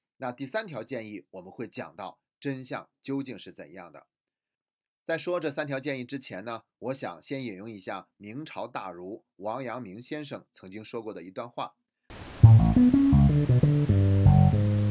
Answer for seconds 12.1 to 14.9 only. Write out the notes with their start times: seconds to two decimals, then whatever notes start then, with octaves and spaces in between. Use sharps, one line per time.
12.43 A2
12.59 A1
12.76 B3
12.94 C#4
13.12 C#2
13.29 D3
13.49 B2
13.63 D3
13.89 G2
14.25 F#1
14.53 G#2